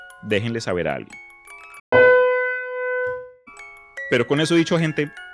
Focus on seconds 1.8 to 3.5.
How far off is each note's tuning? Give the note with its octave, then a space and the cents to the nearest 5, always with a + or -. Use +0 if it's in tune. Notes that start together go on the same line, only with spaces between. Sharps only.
B4 +25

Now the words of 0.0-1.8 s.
déjenle saber a alguien.